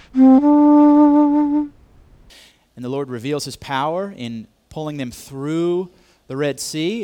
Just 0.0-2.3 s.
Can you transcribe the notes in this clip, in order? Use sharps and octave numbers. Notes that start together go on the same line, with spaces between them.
C4
D4